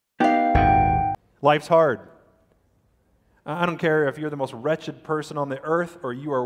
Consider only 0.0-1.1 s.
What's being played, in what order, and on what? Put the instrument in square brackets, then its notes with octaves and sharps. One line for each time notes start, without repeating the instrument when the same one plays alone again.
[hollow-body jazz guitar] B3 D#4 [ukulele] G4 F5
[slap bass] G#1 D#2 A#2 [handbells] F#5 G5